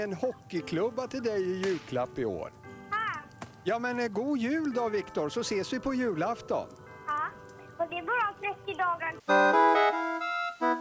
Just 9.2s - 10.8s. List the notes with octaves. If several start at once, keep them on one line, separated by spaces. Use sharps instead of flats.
G3 D4 C5 D#6
E4 G#4 B4
G#4 D#5 E5 F#5
E4 F5
F5 E6
B3 E4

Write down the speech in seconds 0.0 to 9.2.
en hockeyklubba till dig i julklapp i år. Ja men eh, god jul då Viktor så ses vi på julafton. Ja. Och det är bara 30 dagar